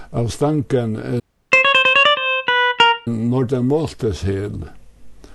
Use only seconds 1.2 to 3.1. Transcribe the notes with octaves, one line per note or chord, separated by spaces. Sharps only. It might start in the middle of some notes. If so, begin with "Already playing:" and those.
C5
C#5
C5
C5
C#5
D5
C5
B4
A#4